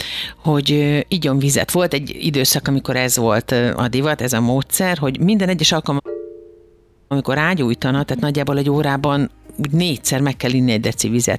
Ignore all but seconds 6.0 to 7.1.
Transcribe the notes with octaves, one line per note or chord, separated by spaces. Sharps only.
F4 G#4 A4 D5